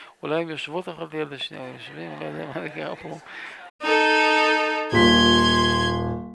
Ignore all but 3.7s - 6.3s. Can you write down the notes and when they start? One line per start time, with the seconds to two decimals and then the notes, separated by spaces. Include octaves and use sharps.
3.82 D#4 A4
4.92 D#1 A#2 C6 G#6 B6